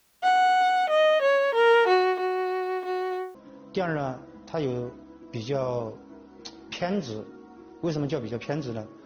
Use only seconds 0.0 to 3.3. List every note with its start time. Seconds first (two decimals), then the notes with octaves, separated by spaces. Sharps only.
0.24 F#5
0.90 D#5
1.22 C#5
1.54 A#4
1.87 F#4
2.19 F#4
2.85 F#4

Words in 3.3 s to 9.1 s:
第二呢，他有比较偏执。为什么叫比较偏执呢？